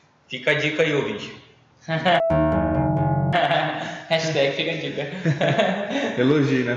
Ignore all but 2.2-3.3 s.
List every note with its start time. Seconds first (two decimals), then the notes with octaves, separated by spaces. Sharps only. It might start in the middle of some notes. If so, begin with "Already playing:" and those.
Already playing: E5
2.30 D#2
2.52 F#1
2.74 C#3
2.96 F#1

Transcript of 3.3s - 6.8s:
Hashtag fica a dica. elogio, né?